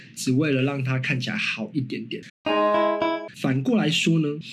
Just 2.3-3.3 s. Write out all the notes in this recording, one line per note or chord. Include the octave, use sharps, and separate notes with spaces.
G#3 D#4
E4
E4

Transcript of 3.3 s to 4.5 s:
反过来说呢？